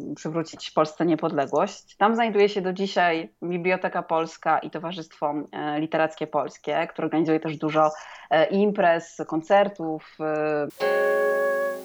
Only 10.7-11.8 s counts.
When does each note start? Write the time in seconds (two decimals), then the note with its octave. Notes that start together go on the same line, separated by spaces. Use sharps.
10.80 F#3 G#3 C4 C#5